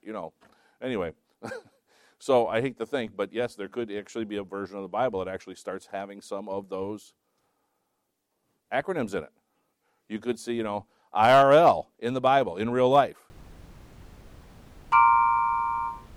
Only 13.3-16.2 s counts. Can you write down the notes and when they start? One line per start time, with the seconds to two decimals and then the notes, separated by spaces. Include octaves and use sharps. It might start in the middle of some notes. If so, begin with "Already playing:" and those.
14.92 A#5 C6 D6 F6 D7